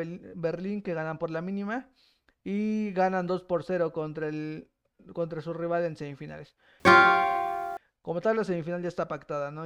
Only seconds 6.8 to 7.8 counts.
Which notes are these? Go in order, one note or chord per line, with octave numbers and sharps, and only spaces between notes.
F4 G4 C#5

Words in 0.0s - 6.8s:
Berlín, que ganan por la mínima. Y ganan 2 por 0 contra, el, contra su rival en semifinales.